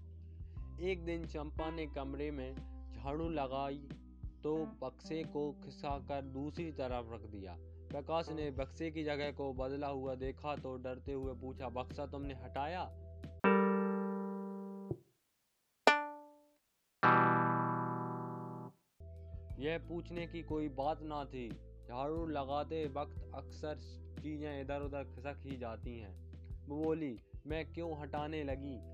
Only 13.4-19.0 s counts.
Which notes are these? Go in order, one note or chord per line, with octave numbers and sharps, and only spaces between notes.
G3 A4 A#4 A5
D4
B2 E3 G3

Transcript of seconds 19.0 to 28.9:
यह पूछने की कोई बात ना थी। झाड़ू लगाते वक्त अक्सर चीज़ें इधर उधर खिसक ही जाती हैं। वो बोली, मैं क्यों हटाने लगी?